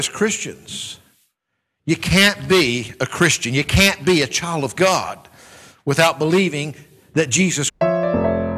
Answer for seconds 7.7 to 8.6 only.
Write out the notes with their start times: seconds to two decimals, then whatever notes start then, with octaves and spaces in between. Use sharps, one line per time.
7.81 F3 C#5 E5
8.03 D5
8.13 F1
8.24 C#5 E5